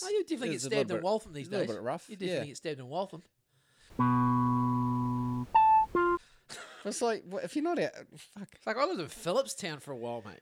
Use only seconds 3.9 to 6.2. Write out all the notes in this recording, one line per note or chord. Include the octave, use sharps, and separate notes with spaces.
B2
A5
F4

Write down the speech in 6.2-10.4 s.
It's like well, if you're not out, fuck. Fuck, I lived in Phillipstown for a while, mate.